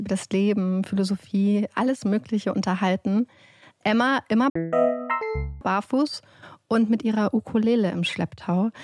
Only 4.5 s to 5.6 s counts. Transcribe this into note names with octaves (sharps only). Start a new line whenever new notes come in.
E3
B3 D#5 E5
A#5 C6 E6
A4 C7
C#2